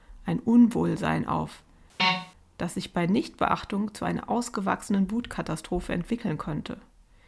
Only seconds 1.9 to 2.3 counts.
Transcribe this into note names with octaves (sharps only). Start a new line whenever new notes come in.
F#3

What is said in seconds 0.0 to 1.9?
ein Unwohlsein auf,